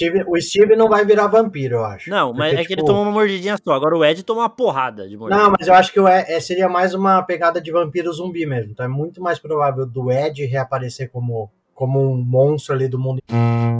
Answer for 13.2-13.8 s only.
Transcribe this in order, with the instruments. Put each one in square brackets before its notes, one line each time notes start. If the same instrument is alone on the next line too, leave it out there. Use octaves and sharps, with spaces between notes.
[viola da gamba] A#2